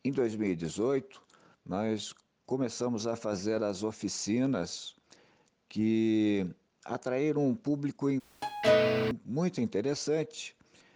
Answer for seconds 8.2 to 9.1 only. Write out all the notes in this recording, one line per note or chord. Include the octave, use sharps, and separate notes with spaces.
G#5
B2 A3 B4 D#5 E5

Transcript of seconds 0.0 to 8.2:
em 2018, nós começamos a fazer as oficinas que atraíram um público